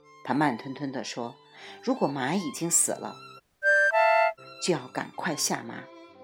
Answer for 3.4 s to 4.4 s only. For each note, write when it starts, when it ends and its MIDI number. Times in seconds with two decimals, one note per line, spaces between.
3.63 3.89 74
3.63 3.89 91
3.91 4.27 76
3.91 4.27 77
3.91 4.27 81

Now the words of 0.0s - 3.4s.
他慢吞吞地说：“如果马已经死了。”